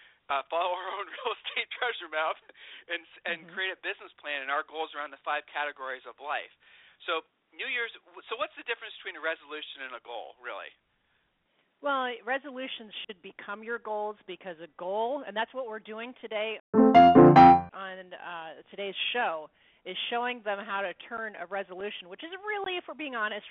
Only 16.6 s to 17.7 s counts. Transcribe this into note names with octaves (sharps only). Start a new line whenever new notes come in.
A3 C4
F2 F5
D3 F3 C4
F2 G5